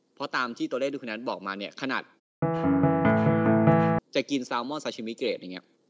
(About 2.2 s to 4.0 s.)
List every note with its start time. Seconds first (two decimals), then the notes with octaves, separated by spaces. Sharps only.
2.42 E3
2.64 F#2
2.83 E3
3.05 A2
3.26 E3
3.46 A2
3.67 E3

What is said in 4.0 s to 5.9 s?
จะกินแซลมอนซาชิมิเกรดอย่างเงี้ย